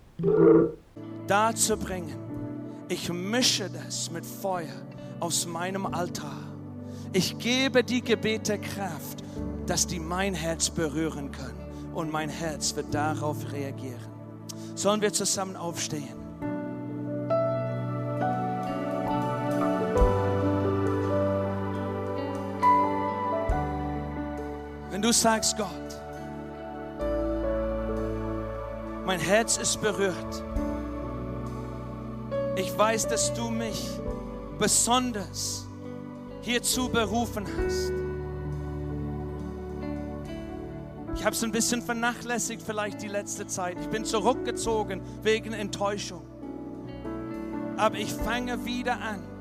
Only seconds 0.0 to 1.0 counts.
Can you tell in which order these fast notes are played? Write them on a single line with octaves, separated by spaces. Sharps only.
E3 G4 A4 A#4 E4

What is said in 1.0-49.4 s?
darzubringen, ich mische das mit Feuer aus meinem Altar. Ich gebe die Gebete Kraft, dass die mein Herz berühren können und mein Herz wird darauf reagieren. Sollen wir zusammen aufstehen? Wenn du sagst, Gott, mein Herz ist berührt. Ich weiß, dass du mich besonders hierzu berufen hast. Ich habe es ein bisschen vernachlässigt vielleicht die letzte Zeit. Ich bin zurückgezogen wegen Enttäuschung. Aber ich fange wieder an,